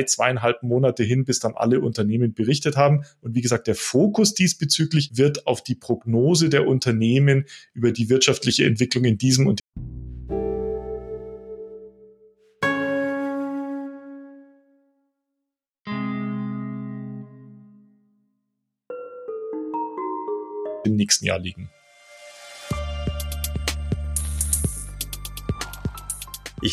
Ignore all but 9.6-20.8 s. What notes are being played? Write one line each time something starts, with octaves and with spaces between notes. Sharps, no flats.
B1
G3 E4 G4 A4
C#4 C#5
C3 G#3
B4
A4
D#4
A#5
F#4
G#4
D#5